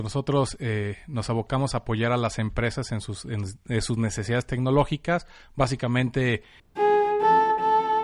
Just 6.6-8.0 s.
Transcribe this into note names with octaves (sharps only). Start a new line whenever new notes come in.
G#4
A4
A4